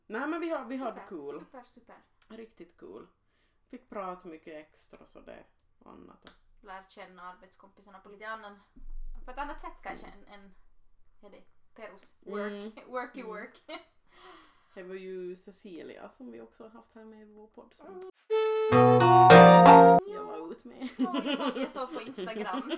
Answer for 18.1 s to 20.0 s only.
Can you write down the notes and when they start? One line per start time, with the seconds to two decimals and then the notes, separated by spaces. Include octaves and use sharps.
18.30 A4
18.72 B2 B3
19.00 F4 F#4 A#5
19.30 F3 G3 A#3 D#4 A#4 D5
19.66 C#4 G4 A#4 A5